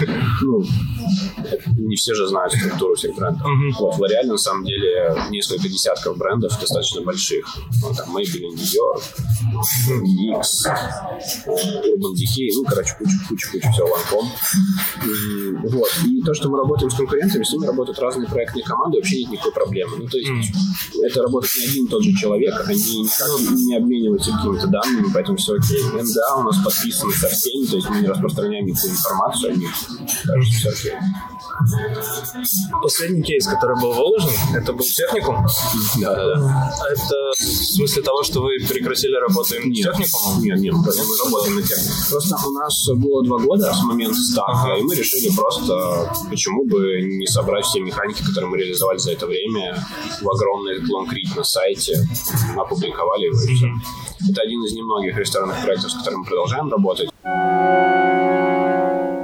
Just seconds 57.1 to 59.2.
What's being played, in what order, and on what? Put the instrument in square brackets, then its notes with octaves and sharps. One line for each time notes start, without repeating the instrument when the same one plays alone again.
[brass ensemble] F3 F#3 C#4 [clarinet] F#5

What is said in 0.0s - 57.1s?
Ну, не все же знают структуру всех брендов. Mm-hmm. Вот, в L'Oreal на самом деле несколько десятков брендов достаточно больших. Ну, там Maybelline, Dior, X, Urban Decay, ну, короче, куча-куча-куча всего Lancome. Вот. И то, что мы работаем с конкурентами, с ними работают разные проектные команды, вообще нет никакой проблемы. Ну, то есть mm. это работает не один и тот же человек, они никак не обмениваются какими-то данными, поэтому все окей. НДА у нас подписаны со всеми, то есть мы не распространяем никакую информацию о них, так что все окей. Последний кейс, который был выложен, это был техникум? Да, да, да. Это в смысле того, что вы прекратили работу именно нет. с техникумом? Нет, нет, мы работаем на технике. Просто у нас было два года с момента старта, ага. и мы решили просто, почему бы не собрать все механики, которые мы реализовали за это время, в огромный лонгрид на сайте, опубликовали его и все. Это один из немногих ресторанных проектов, с которыми мы продолжаем работать.